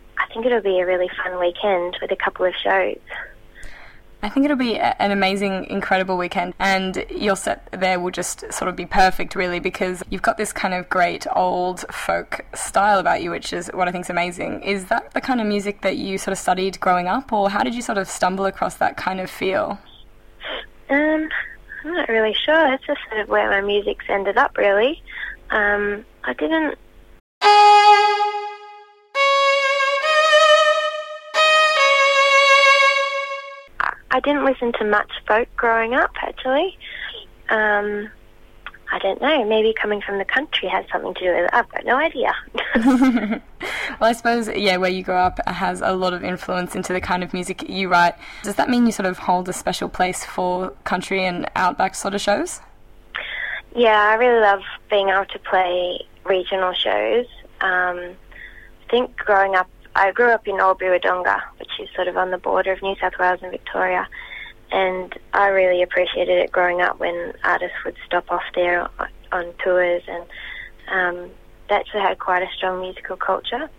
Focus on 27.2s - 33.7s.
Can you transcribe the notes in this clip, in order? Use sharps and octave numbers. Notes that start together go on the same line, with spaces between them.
G#4
C#5
D#5
D#5
C#5